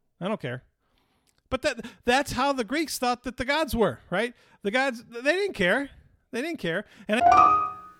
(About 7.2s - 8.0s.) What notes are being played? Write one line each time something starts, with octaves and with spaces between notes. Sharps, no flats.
F5
F#5
D6
D#6